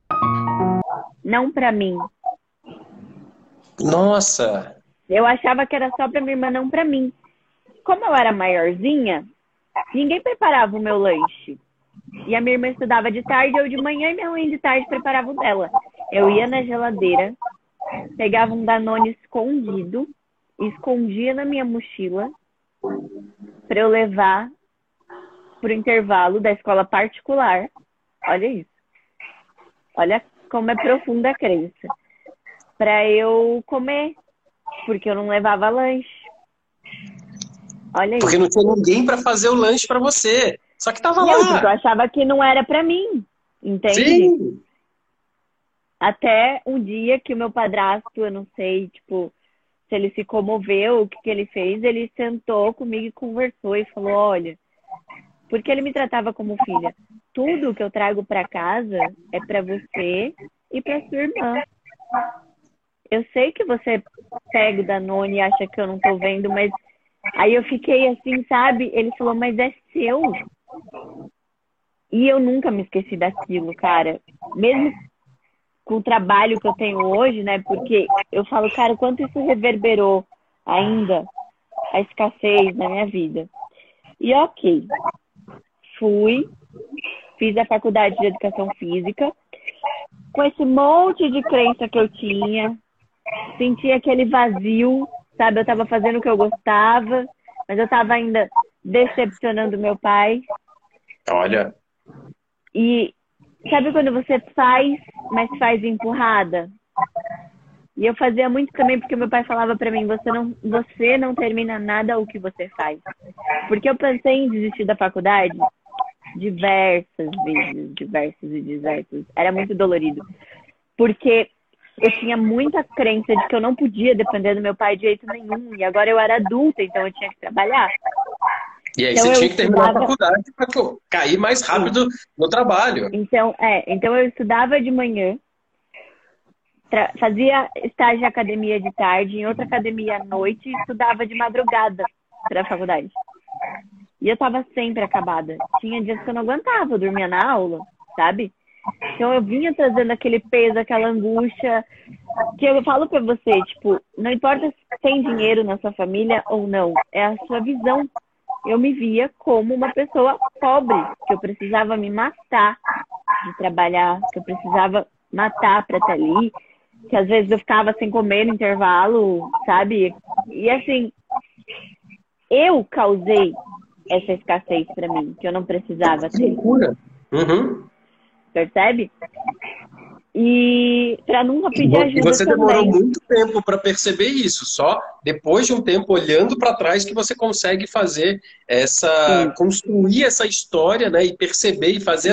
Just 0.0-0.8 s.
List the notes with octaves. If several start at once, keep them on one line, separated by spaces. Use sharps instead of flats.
D#6
A#2 C#6
A#5
F#3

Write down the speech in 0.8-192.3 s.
não pra mim. Nossa! Eu achava que era só pra minha irmã, não pra mim. Como eu era maiorzinha, ninguém preparava o meu lanche. E a minha irmã estudava de tarde, eu de manhã e minha mãe de tarde preparava o dela. Eu ia na geladeira, pegava um Danone escondido, escondia na minha mochila para eu levar para o intervalo da escola particular. Olha isso. Olha como é profunda a crença. Para eu comer, porque eu não levava lanche. Olha porque isso. não tinha ninguém para fazer o lanche para você. Só que tava não, lá. Eu achava que não era para mim. Entende? Sim. Até um dia que o meu padrasto, eu não sei, tipo, se ele se comoveu, o que, que ele fez, ele sentou comigo e conversou e falou: Olha, porque ele me tratava como filha. Tudo que eu trago para casa é para você e para sua irmã. Eu sei que você pega o Danone e acha que eu não tô vendo, mas aí eu fiquei assim, sabe? Ele falou, mas é seu. E eu nunca me esqueci daquilo, cara. Mesmo com o trabalho que eu tenho hoje, né? Porque eu falo, cara, quanto isso reverberou ainda a escassez na minha vida. E ok, fui, fiz a faculdade de educação física, com esse monte de crença que eu tinha, senti aquele vazio, sabe? Eu estava fazendo o que eu gostava, mas eu estava ainda decepcionando meu pai. Olha. E sabe quando você faz, mas faz empurrada? E eu fazia muito também porque meu pai falava para mim, você não, você não termina nada o que você faz. Porque eu pensei em desistir da faculdade diversas vezes, diversas e diversas. Era muito dolorido. Porque eu tinha muita crença de que eu não podia depender do meu pai de jeito nenhum. E agora eu era adulta, então eu tinha que trabalhar. E aí então, você tinha que terminar estudava... a faculdade para cair mais rápido Sim. no trabalho. Então, é, então eu estudava de manhã, fazia estágio de academia de tarde, em outra academia à noite e estudava de madrugada para a faculdade. E eu estava sempre acabada. Tinha dias que eu não aguentava, eu dormia na aula, sabe? Então eu vinha trazendo aquele peso, aquela angústia, que eu falo para você, tipo, não importa se tem dinheiro na sua família ou não, é a sua visão. Eu me via como uma pessoa pobre, que eu precisava me matar de trabalhar, que eu precisava matar para estar ali, que às vezes eu ficava sem comer no intervalo, sabe? E assim, eu causei essa escassez para mim, que eu não precisava ter. Loucura. Uhum. Percebe? E para nunca pedir ajuda. E você também. demorou muito tempo para perceber isso. Só depois de um tempo olhando para trás que você consegue fazer essa. Sim. construir essa história, né? E perceber e fazer Sim.